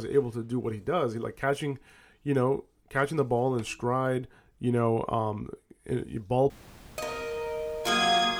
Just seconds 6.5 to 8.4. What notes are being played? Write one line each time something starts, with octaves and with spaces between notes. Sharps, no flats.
A#4 D#5
F#3 A#3 F4 G#4 D#6 G#6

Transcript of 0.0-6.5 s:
is able to do what he does. He like catching, you know, catching the ball in stride. You know, um, uh, ball